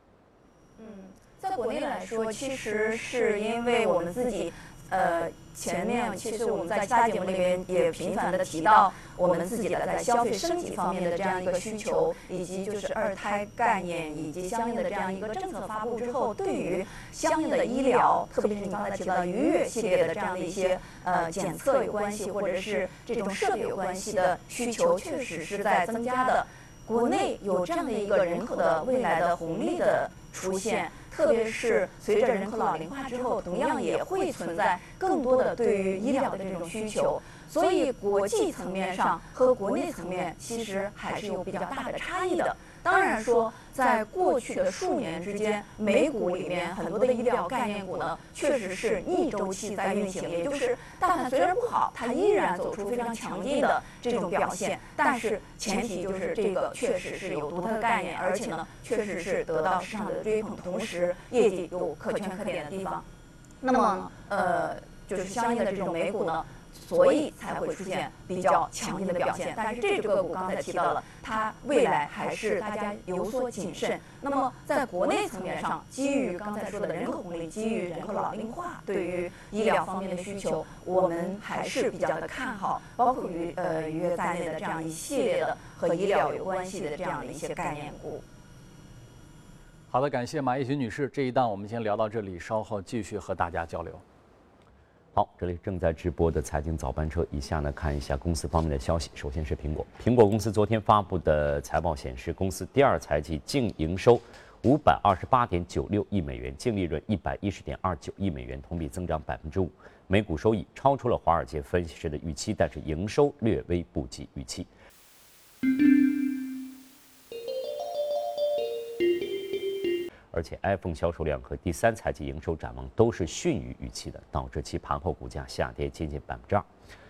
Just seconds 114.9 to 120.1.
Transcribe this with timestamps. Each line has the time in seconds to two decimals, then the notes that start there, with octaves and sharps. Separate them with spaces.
115.63 C4
115.79 D4
115.85 C4
117.32 A#4
117.48 C5
117.64 D5
117.80 F5
117.95 D5
118.11 D5
118.16 F5
118.38 D5
118.58 A#4
119.00 F4
119.21 G4
119.53 G4
119.84 F4